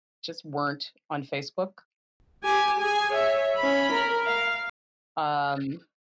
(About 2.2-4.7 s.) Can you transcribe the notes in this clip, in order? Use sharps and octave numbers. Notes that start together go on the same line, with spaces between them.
G4 G#5
G#4 G#5
C#5 E5
C#4 B5
A#4
F5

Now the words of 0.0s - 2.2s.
just weren't on Facebook.